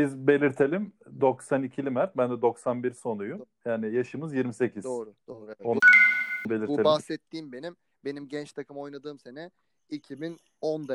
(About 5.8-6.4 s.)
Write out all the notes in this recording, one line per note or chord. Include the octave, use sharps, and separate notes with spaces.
F#6
C#7
C7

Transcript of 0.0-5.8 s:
biz belirtelim 92'li Mert. Ben de 91 sonuyum. Yani yaşımız 28. Doğru, doğru. evet. Onu